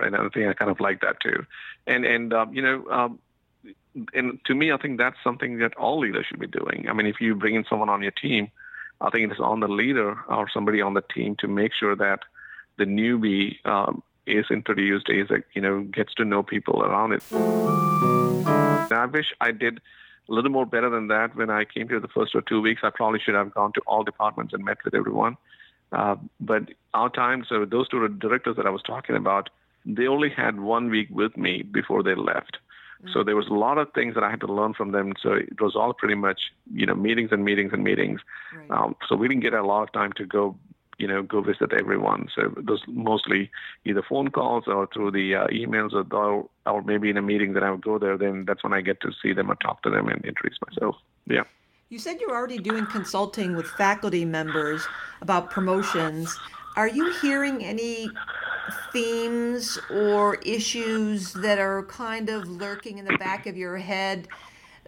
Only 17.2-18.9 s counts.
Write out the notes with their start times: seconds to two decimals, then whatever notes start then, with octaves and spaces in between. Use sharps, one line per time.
17.33 F3 G#3 A3 F#4
17.67 D#3 G3 D6
18.02 B2 F#3
18.46 D3 G#3 E4 D#5 D6